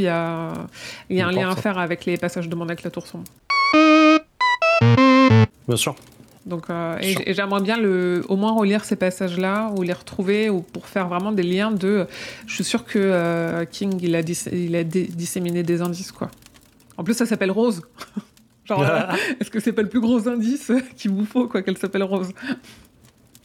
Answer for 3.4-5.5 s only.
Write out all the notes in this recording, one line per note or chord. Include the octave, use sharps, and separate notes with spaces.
C#6
D#4
B5
E5
A#2
C4
A2